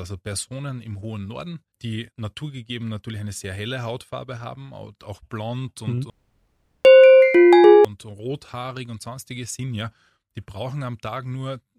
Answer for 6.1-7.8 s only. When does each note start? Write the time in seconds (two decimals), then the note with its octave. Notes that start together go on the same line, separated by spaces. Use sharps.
6.85 C5
7.04 D7
7.22 C7
7.34 F4
7.53 G#5
7.64 G#4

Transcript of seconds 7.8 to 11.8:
und rothaarig und sonstige sind, ja, die brauchen am Tag nur